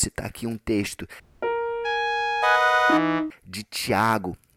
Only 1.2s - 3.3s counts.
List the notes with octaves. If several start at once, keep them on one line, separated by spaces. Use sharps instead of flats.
A#4
G#5
B4 D#5 F#5
E3 D#4